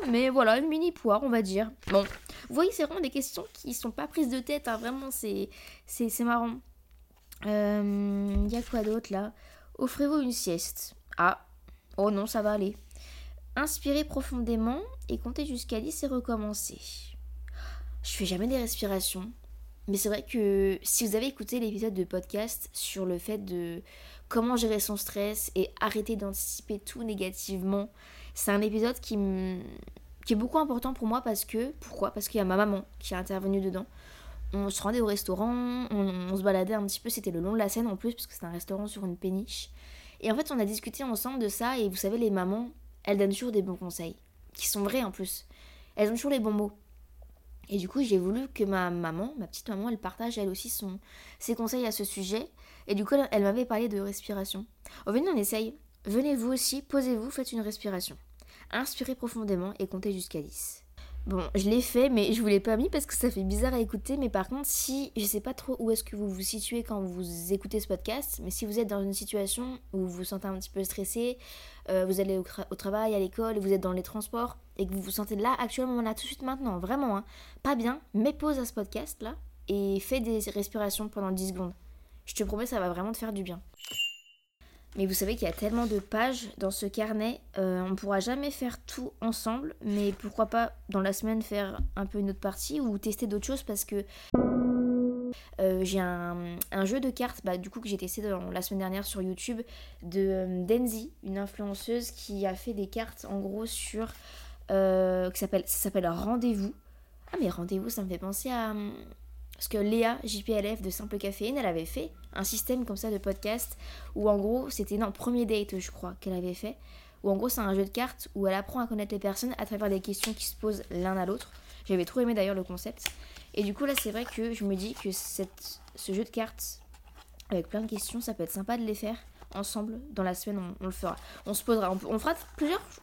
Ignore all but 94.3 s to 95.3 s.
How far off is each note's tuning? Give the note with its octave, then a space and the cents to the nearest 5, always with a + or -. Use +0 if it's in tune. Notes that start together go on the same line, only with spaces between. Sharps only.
B3 -5